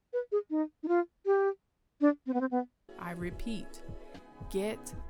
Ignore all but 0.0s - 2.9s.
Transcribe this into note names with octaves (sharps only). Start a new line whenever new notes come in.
B4
G#4
D#4
D#4
F4
G4
D4
C4
B3
C4
B3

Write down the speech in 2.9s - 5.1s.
I repeat, get